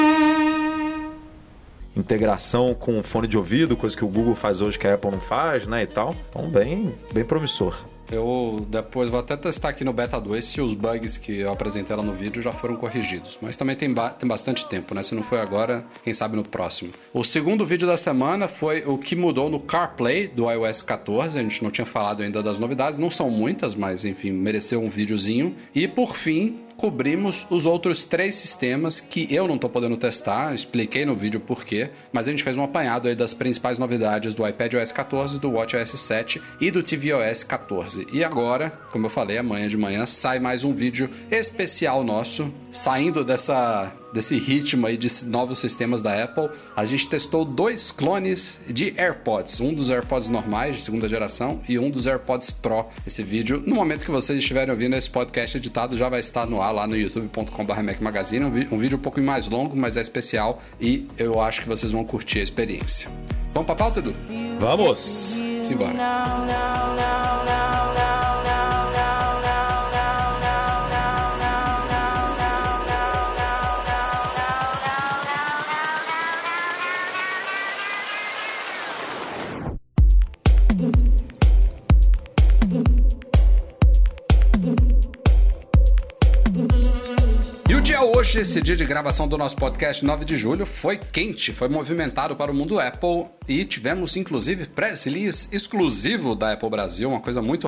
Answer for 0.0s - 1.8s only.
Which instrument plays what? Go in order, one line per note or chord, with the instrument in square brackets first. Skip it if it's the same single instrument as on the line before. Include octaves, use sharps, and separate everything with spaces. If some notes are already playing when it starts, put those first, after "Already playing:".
Already playing: [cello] D#4